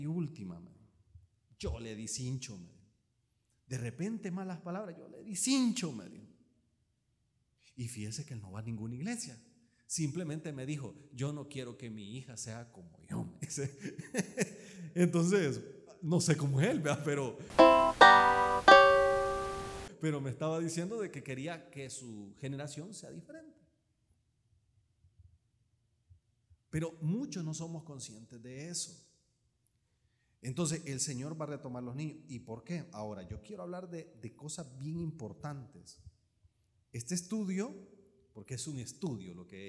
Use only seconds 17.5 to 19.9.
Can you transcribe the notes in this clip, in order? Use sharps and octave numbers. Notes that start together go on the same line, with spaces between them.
C4 E4
G3 B3 G4 A#5
G4 C#5